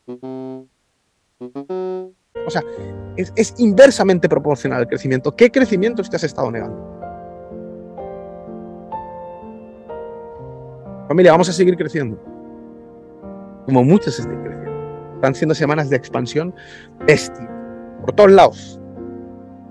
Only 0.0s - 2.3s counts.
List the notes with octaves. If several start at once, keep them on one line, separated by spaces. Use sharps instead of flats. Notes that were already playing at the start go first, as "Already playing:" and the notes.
B2
C3
B2
C#3
F#3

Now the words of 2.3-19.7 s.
o sea, es, inversamente proporcional al crecimiento. ¿Qué crecimiento te has estado negando? Familia, vamos a seguir creciendo. Como muchos están creciendo. Están siendo semanas de expansión bestia. Por todos lados.